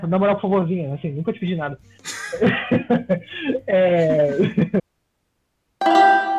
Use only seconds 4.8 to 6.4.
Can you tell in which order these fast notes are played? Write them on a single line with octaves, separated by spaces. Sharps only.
G5 E4 F5 G4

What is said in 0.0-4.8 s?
na moral, por favorzinho, assim, nunca te pedi nada. é...